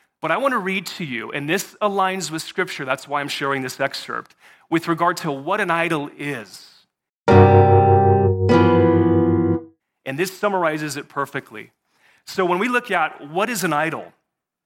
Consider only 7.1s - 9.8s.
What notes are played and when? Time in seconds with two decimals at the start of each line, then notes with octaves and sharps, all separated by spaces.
7.28 G2 C3 G3 F#4 A#4
8.49 E3 F3 B3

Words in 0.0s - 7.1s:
but I want to read to you, and this aligns with Scripture, that's why I'm sharing this excerpt, with regard to what an idol is.